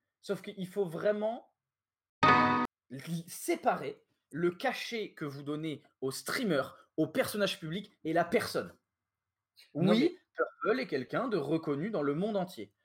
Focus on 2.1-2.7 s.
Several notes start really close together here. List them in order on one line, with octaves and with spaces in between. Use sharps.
D#4 F#4 B3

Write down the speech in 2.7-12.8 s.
séparer le cachet que vous donnez aux streamers, aux personnages publics et la personne. Oui, Purple est quelqu'un de reconnu dans le monde entier.